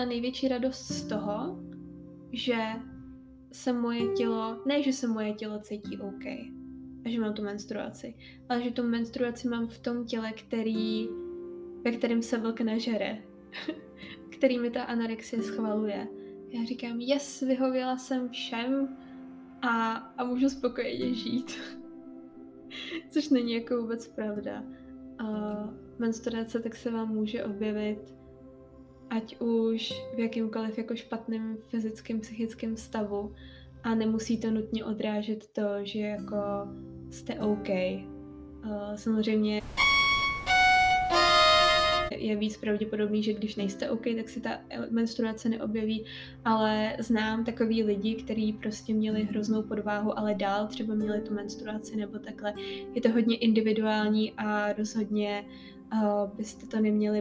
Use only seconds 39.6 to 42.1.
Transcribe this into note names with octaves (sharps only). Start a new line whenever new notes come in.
C#6
F#5
F4 D#5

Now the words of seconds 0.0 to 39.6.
největší radost z toho, že se moje tělo, ne, že se moje tělo cítí OK a že mám tu menstruaci, ale že tu menstruaci mám v tom těle, který ve kterém se vlk nežere, který mi ta anorexie schvaluje. Já říkám, yes, vyhověla jsem všem a, a můžu spokojeně žít. Což není jako vůbec pravda. Uh, menstruace tak se vám může objevit ať už v jakýmkoliv jako špatném fyzickém, psychickém stavu a nemusí to nutně odrážet to, že jako jste OK, Uh, samozřejmě